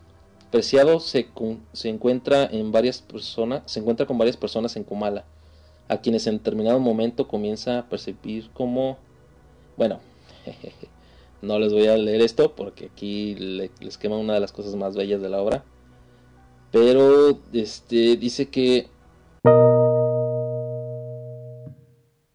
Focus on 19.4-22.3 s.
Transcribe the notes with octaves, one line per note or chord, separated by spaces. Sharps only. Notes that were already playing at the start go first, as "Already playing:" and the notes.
B2 A#4 D#5